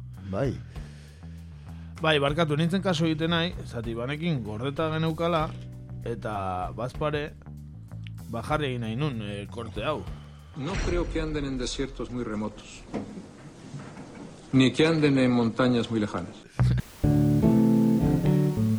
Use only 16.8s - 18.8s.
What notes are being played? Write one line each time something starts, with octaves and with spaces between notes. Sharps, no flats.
D2 A2 D3
C3 E3 A3
F1 A#1 F2 D3
D3 E3 F#3
A2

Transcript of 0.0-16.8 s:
Bai. Bai, barkatu, nintzen kaso egiten nahi, zati banekin gordeta geneukala, eta bazpare, ba jarri egin nahi nun e, korte hau. No creo que anden en desiertos muy remotos. Ni que anden en montañas muy lejanas.